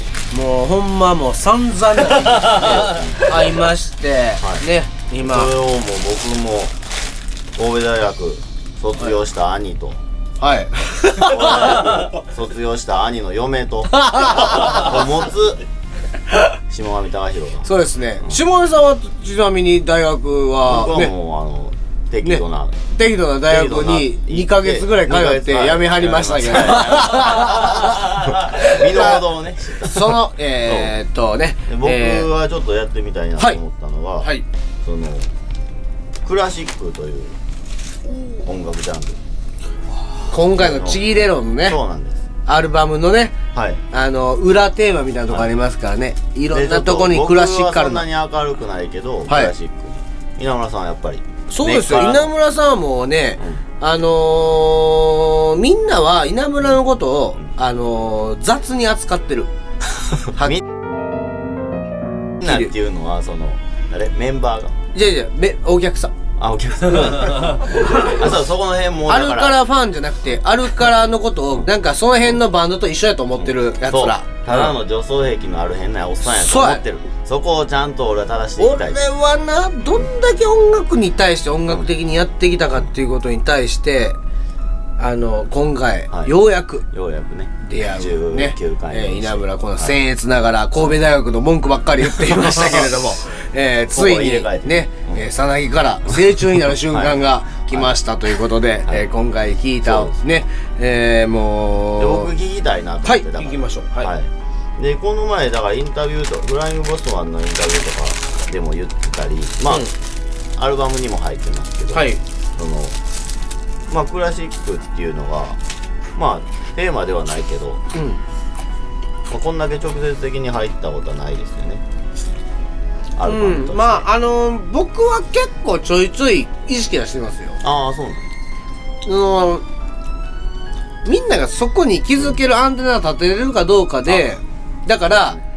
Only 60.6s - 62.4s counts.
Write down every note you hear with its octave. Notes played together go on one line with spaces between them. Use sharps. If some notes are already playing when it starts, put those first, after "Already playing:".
Already playing: G1 G4
A4
F2 C3 A#4
E5
D#5
G1 E5
A#4
F2 C3
C5
A#1 D#5
D5
A#2 F#3